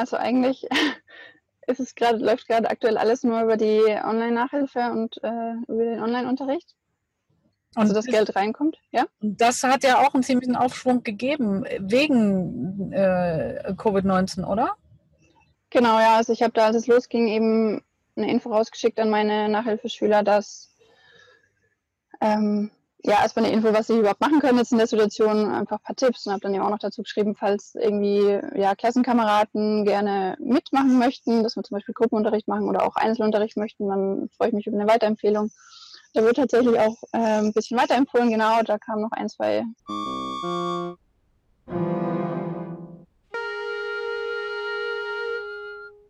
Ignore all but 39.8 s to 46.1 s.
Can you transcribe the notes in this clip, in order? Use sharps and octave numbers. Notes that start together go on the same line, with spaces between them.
G#2 C#6 D6
C2
F3
D3 E3 F3 G3 B3
G#4 A#4 F6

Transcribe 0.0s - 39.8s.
Also eigentlich ist es gerade, läuft gerade aktuell alles nur über die Online-Nachhilfe und äh, über den Online-Unterricht. Also das Geld reinkommt, ja? Das hat ja auch einen ziemlichen Aufschwung gegeben wegen äh, Covid-19, oder? Genau, ja. Also ich habe da, als es losging, eben eine Info rausgeschickt an meine Nachhilfeschüler, dass ähm, ja, erstmal eine Info, was sie überhaupt machen können jetzt in der Situation, einfach ein paar Tipps und habe dann eben auch noch dazu geschrieben, falls irgendwie ja, Klassenkameraden gerne mitmachen möchten, dass wir zum Beispiel Gruppenunterricht machen oder auch Einzelunterricht möchten, dann freue ich mich über eine Weiterempfehlung. Der wird tatsächlich auch äh, ein bisschen weiterempfohlen, genau. Da kamen noch ein, zwei,